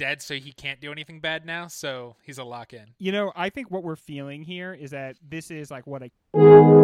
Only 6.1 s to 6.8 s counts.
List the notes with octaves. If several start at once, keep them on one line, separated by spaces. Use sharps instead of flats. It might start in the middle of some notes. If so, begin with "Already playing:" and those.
D#3 G#3 B3 G#4